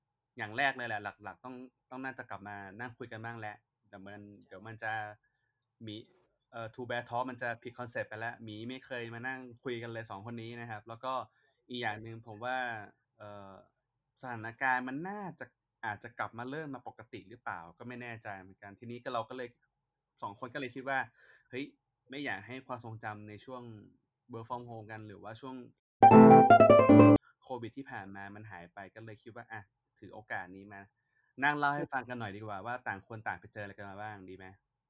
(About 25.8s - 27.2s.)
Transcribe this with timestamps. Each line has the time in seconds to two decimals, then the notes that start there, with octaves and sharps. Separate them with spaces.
26.03 G5
26.11 C3 E3 A3 A5
26.30 G5
26.50 F5
26.60 E5
26.70 D5
26.79 C5
26.89 A2 G3 D4
26.99 C5